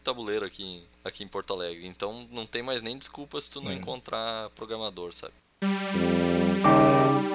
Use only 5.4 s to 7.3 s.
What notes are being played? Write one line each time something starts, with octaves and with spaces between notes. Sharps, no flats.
G3
F2
D#2 C#3 G5 D6